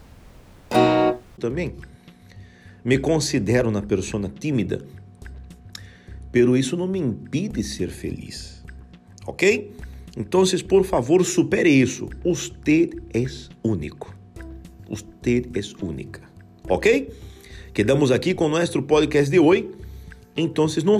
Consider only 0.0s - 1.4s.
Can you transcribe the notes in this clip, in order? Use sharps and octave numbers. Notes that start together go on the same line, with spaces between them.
B2 F#3 A#3 D#4 F#4